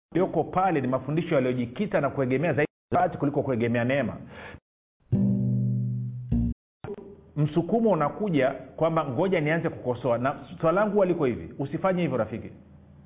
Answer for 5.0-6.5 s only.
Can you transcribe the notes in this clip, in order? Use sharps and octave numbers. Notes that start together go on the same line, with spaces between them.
B2 G3
A#1 A#3